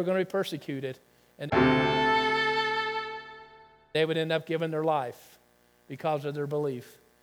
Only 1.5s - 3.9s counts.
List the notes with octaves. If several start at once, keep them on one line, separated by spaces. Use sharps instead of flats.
D2 C3 A4